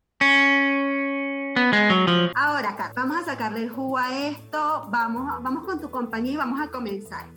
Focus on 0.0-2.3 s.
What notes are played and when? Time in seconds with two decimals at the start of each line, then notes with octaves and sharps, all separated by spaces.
0.21 C#4
1.56 B3
1.73 G#3
1.90 F#3
2.07 F3